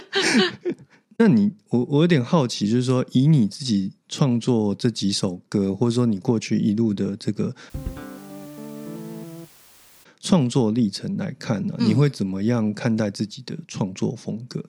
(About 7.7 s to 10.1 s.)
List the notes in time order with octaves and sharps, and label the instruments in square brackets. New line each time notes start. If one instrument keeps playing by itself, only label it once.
[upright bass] D3 [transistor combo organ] C4
[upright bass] E3
D3
[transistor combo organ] G3
D4
A3
E3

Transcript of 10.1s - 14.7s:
创作历程来看呢，你会怎么样看待自己的创作风格？